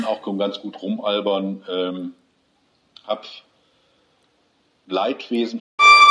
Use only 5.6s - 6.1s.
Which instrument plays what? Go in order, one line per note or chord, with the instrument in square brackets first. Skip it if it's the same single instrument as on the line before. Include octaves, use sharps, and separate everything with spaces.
[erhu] D6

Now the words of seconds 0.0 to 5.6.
auch ganz gut rumalbern. Ähm, hab Leidwesen